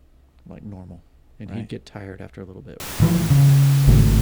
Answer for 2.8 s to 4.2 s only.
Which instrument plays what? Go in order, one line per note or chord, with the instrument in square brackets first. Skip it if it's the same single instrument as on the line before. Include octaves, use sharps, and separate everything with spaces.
[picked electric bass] A1 E3 F3
C#3
[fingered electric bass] G#1 A2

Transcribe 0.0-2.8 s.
like normal, and Right. he'd get tired after a little bit.